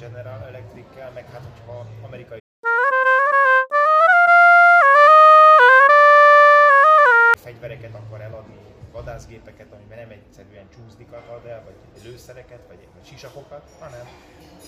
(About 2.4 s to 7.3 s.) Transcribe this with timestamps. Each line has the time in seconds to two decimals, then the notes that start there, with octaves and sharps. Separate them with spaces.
2.65 A#4
2.78 B4
2.84 C#5
2.91 C5
3.04 C5
3.19 C#5
3.27 D5
3.32 C#5
3.45 C5
3.73 D5
3.86 D#5
4.00 E5
4.07 F#5
4.13 F5
4.27 F5
4.82 C#5
4.95 D5
5.08 D#5
5.59 B4
5.69 C5
5.80 C#5
5.89 D5
6.70 C#5
6.84 D#5
6.98 D5
7.06 B4
7.11 A#4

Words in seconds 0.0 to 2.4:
General Electric-kel, meg hát hogyha amerikai